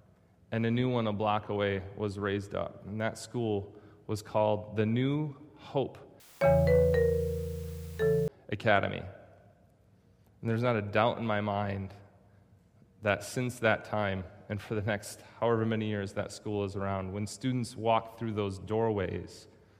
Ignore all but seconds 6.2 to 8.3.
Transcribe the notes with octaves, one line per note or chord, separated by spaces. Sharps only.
E2 C#3 E3 C#5
B4
A#4
C#3 E3 A4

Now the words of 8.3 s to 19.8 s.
Academy. And there's not a doubt in my mind that since that time, and for the next however many years that school is around, when students walk through those doorways,